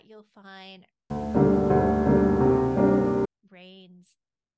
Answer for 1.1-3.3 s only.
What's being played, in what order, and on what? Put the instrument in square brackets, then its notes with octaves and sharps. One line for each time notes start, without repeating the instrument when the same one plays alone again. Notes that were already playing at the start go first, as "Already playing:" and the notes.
Already playing: [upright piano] D2
D3 G3 A#3
D2
D3 G3 A#3
C3
G3 A#3 D4